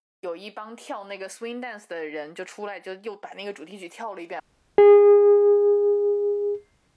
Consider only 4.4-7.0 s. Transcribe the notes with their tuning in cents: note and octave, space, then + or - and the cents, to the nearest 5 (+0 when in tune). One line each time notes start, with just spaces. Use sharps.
G#4 -25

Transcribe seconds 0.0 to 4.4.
有一帮跳那个 swing dance 的人就出来，就又把那个主题曲跳了一遍。